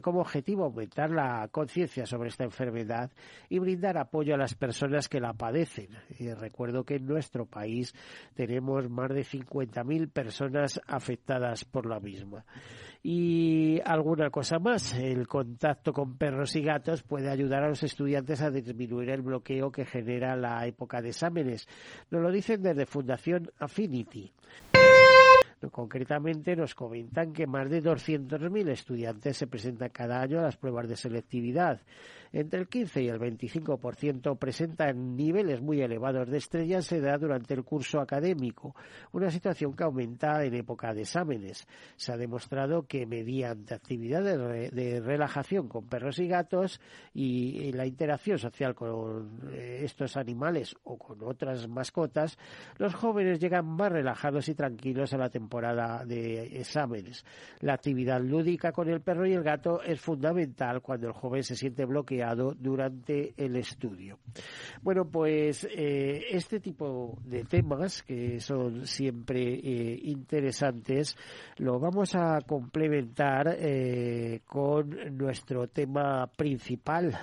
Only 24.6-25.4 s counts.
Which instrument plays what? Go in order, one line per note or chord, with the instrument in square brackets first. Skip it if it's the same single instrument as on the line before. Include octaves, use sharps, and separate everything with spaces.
[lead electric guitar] C5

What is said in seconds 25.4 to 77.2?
Concretamente nos comentan que más de 200.000 estudiantes se presentan cada año a las pruebas de selectividad. Entre el 15 y el 25% presentan niveles muy elevados de estrellas en edad durante el curso académico, una situación que aumenta en época de exámenes. Se ha demostrado que mediante actividades de relajación con perros y gatos y la interacción social con eh, estos animales o con otras mascotas, los jóvenes llegan más relajados y tranquilos a la temporada de exámenes. La actividad lúdica con el perro y el gato es fundamental cuando el joven se siente bloqueado durante el estudio. Bueno, pues eh, este tipo de temas que son siempre eh, interesantes lo vamos a complementar eh, con nuestro tema principal